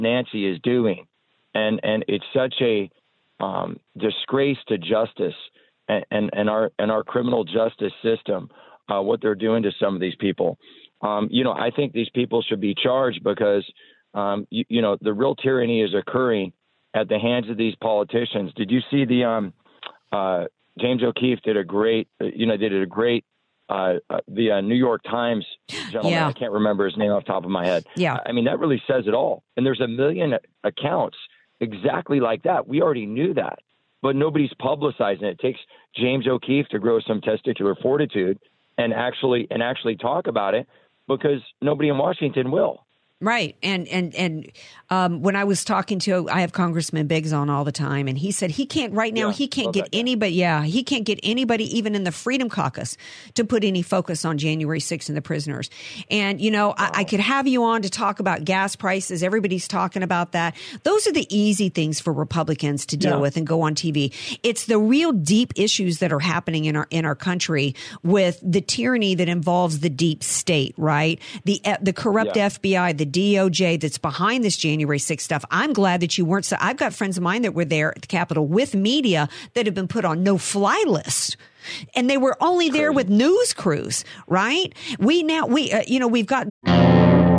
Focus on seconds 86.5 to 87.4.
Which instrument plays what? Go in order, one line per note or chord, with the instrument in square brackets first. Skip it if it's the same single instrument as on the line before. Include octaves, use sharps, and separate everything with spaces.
[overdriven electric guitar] F2 [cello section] B2 D3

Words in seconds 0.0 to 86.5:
Nancy is doing, and and it's such a um, disgrace to justice and, and, and our and our criminal justice system. Uh, what they're doing to some of these people. Um, you know, I think these people should be charged because um, you, you know the real tyranny is occurring at the hands of these politicians. Did you see the um, uh, James O'Keefe did a great, you know, did a great uh, uh, the uh, New York Times gentleman. Yeah. I can't remember his name off the top of my head. Yeah. I mean, that really says it all. And there's a million accounts exactly like that. We already knew that, but nobody's publicizing it. It takes James O'Keefe to grow some testicular fortitude and actually and actually talk about it because nobody in Washington will. Right. And and and um, when I was talking to, I have Congressman Biggs on all the time, and he said he can't right now. Yeah, he can't get anybody. Yeah, he can't get anybody, even in the Freedom Caucus, to put any focus on January 6th and the prisoners. And you know, I, I could have you on to talk about gas prices. Everybody's talking about that. Those are the easy things for Republicans to deal Yeah. with and go on TV. It's the real deep issues that are happening in our in our country with the tyranny that involves the deep state, right? The uh, the corrupt Yeah. FBI, the DOJ that's behind this January 6th stuff. I'm glad that you weren't. So I've got friends of mine that were there at the Capitol with media that have been put on no fly list. And they were only there with news crews, right? We now, we, uh, you know, we've got